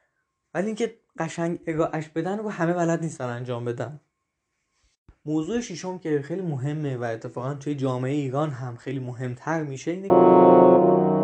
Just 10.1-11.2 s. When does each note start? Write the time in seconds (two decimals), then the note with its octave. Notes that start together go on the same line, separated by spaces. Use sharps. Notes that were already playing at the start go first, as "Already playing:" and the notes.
Already playing: F2 C3 D#3 F#3 F4
10.76 F#2 D#3 F#3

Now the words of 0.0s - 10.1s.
ولی اینکه قشنگ اگاش بدن رو همه بلد نیستن انجام بدن. موضوع ششم که خیلی مهمه و اتفاقا توی جامعه ایران هم خیلی مهمتر میشه اینه